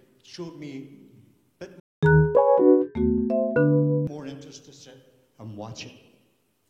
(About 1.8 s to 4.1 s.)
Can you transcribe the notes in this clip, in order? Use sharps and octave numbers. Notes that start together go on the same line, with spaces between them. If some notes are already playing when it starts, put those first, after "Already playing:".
D#2 D#3 G#4 A#5 F#6
B4 C#5 G#5 B5
D4 F#4 B4
D#2 A3 B3 F#4
C5 E5
D3 D4 B4